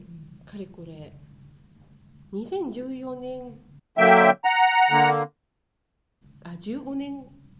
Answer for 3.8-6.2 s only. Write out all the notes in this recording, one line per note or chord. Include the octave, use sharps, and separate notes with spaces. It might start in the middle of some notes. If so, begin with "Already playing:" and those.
D3 F#3 A#3 E5 G5
F#5 A#5
D3 A#3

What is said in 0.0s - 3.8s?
うん。かれこれ 2014年